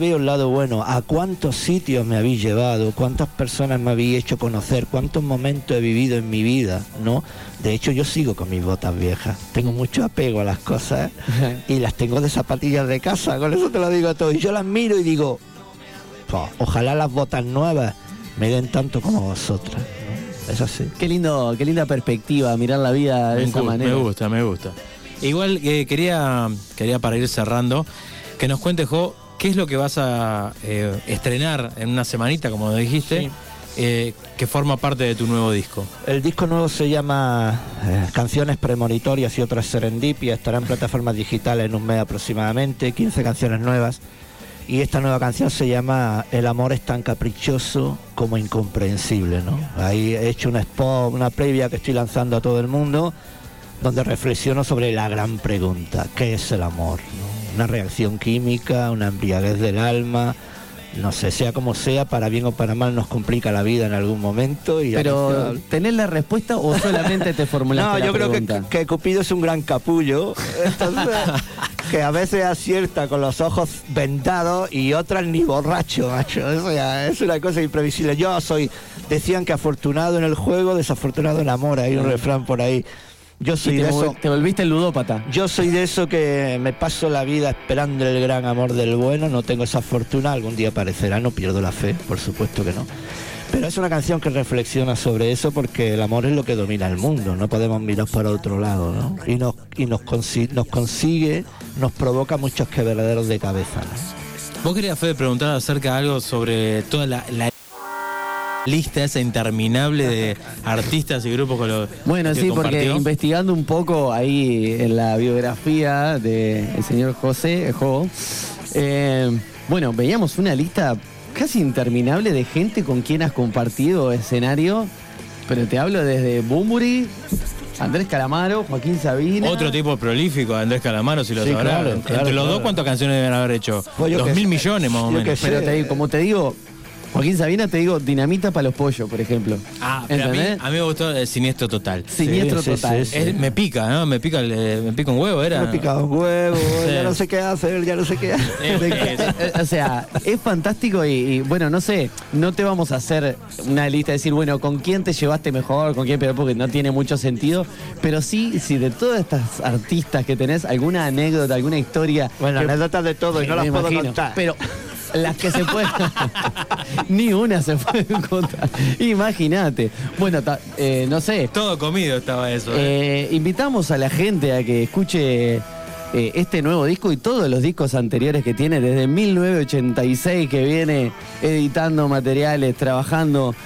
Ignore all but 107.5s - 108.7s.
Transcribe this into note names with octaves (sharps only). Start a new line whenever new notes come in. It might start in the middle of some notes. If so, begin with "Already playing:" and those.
G3 C#4 G4 A#4